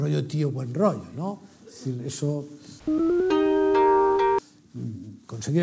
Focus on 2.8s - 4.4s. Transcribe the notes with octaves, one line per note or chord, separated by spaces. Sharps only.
D#4
E4
F4
F#4
D#4 G4
A#3
A#3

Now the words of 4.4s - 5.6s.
mm, conseguir